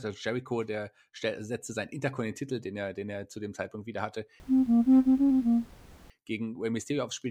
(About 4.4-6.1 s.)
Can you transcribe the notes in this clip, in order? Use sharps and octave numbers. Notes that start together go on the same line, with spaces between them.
C4
A#3
C4
C4
C#4
C4
A#3